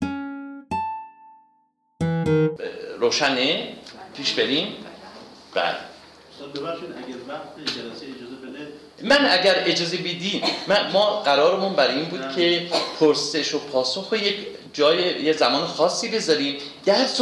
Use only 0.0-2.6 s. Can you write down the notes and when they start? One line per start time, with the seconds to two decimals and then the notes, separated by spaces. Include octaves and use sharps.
0.02 C#4
0.71 A5
2.01 E3
2.26 D#3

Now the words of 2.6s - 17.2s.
روشنه؟ پیش بریم؟ بله. استاد ببخشید اگر وقت جلسه اجازه بده. من اگر اجازه بدین من ما قرارمون برای این بود که پرسش و پاسخ رو یک جای یه زمان خاصی بذاریم. درس